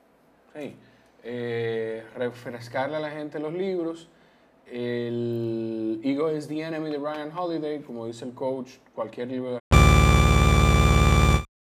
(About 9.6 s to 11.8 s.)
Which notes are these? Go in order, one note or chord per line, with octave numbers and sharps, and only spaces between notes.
A1 D2 D6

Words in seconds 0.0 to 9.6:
Sí. eh, refrescarle a la gente los libros. El Ego is the Enemy de Ryan Holiday, como dice el coach, cualquier libro de